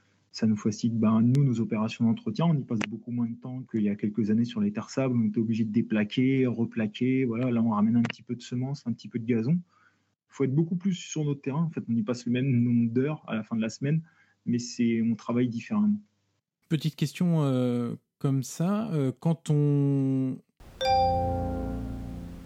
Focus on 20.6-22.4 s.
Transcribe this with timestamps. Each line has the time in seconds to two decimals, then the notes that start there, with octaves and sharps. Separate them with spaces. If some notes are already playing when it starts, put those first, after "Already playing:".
20.81 A#1 F2 G#2 C5 G5